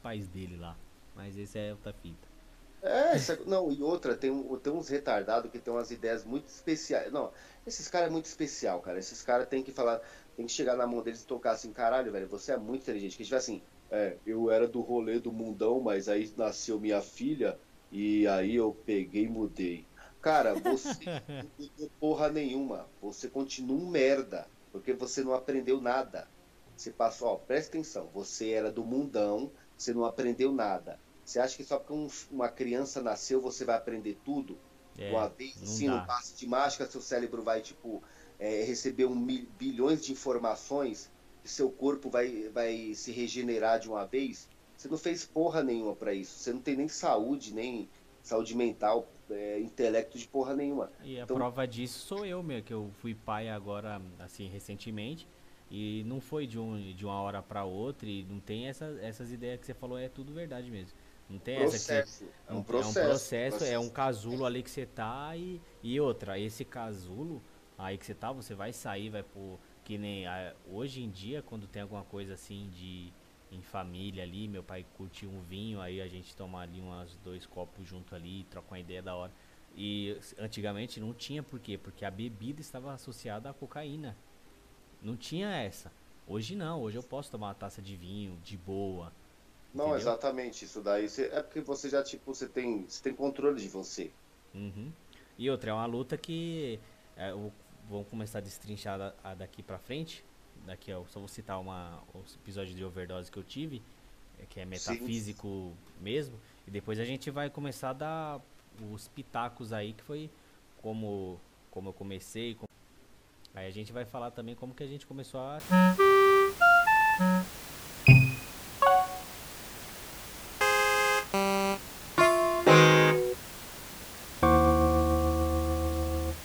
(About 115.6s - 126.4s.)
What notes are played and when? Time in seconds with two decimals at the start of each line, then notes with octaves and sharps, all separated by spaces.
115.71 F#3
115.99 G4
116.61 F5
116.87 A5
117.20 F#3
118.07 A1 C3 D#7
118.82 C#5 F#5
120.61 G#4 C5
121.34 G3
122.18 F4 E5 C6 C#6
122.67 D#3 G#3 C4 F#4 B4
124.42 D#2 E4 C5 F#5 C#6 D6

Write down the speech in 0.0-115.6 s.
pais dele lá. Mas esse é outra fita. É, essa, não, e outra, tem, tem uns retardados que tem umas ideias muito especiais. Não, esses caras é muito especial, cara. Esses caras tem que falar, tem que chegar na mão deles e tocar assim, caralho, velho, você é muito inteligente. Que tiver assim, é, eu era do rolê do mundão, mas aí nasceu minha filha e aí eu peguei e mudei. Cara, você não mudou porra nenhuma. Você continua um merda, porque você não aprendeu nada. Você passou, ó, presta atenção, você era do mundão, você não aprendeu nada. Você acha que só porque um, uma criança nasceu você vai aprender tudo? É, uma vez, assim, no passe de mágica, seu cérebro vai, tipo, é, receber um mil, bilhões de informações que seu corpo vai, vai se regenerar de uma vez, você não fez porra nenhuma para isso. Você não tem nem saúde, nem saúde mental, é, intelecto de porra nenhuma. E a então... prova disso sou eu, meu, que eu fui pai agora, assim, recentemente. E não foi de, um, de uma hora para outra, e não tem essa, essas ideias que você falou, é tudo verdade mesmo. Não tem processo. essa que é um processo, é um processo, processo, é um casulo ali que você tá e, e outra, esse casulo aí que você tá, você vai sair, vai por que nem a, hoje em dia, quando tem alguma coisa assim de em família ali, meu pai curte um vinho, aí a gente toma ali uns dois copos junto ali, troca uma ideia da hora. E antigamente não tinha por quê? Porque a bebida estava associada à cocaína. Não tinha essa. Hoje não, hoje eu posso tomar uma taça de vinho de boa. Não, entendeu? exatamente isso daí. é porque você já, tipo, você tem, você tem controle de você. Uhum. E outra, é uma luta que é, vamos começar a destrinchar a, daqui pra frente. Daqui eu só vou citar uma, o episódio de overdose que eu tive, é, que é metafísico Sim. mesmo. E depois a gente vai começar a dar os pitacos aí, que foi como, como eu comecei. Como... Aí a gente vai falar também como que a gente começou a